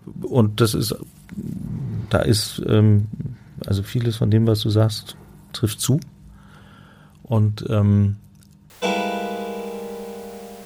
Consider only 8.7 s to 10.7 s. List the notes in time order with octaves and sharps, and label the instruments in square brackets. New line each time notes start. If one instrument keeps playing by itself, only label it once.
[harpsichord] G3 G#3 A#3 E4 A4 B4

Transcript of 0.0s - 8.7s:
und das ist, da ist ähm, also vieles von dem, was du sagst, trifft zu. Und ähm,